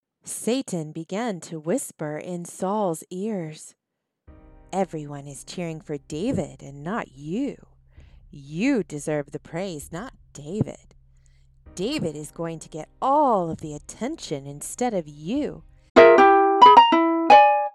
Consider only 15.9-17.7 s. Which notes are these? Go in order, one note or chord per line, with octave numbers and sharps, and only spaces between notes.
F4 G#4 A#4 E5
E4 G4
G#4 B5
A#5
E4
D5 G#5